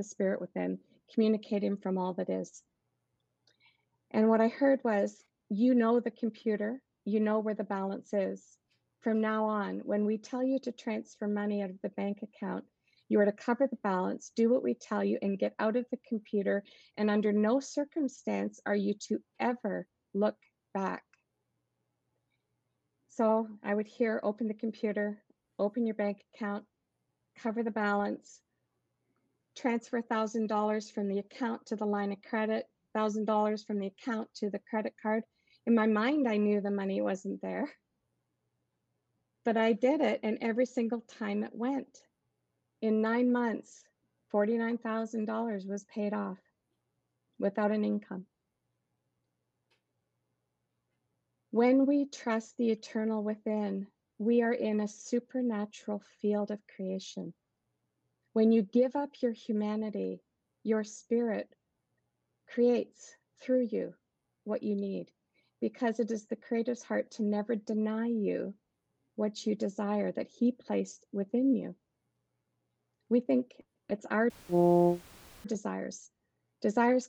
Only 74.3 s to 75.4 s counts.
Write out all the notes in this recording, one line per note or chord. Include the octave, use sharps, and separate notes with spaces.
F3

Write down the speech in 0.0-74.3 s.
the spirit within communicating from all that is. And what I heard was, you know the computer, you know where the balance is. From now on, when we tell you to transfer money out of the bank account, you are to cover the balance, do what we tell you, and get out of the computer. And under no circumstance are you to ever look back. So I would hear open the computer, open your bank account, cover the balance, transfer $1,000 from the account to the line of credit, $1,000 from the account to the credit card. In my mind, I knew the money wasn't there. But I did it, and every single time it went. In nine months, $49,000 was paid off without an income. When we trust the eternal within, we are in a supernatural field of creation. When you give up your humanity, your spirit creates through you what you need because it is the Creator's heart to never deny you what you desire that He placed within you. We think it's our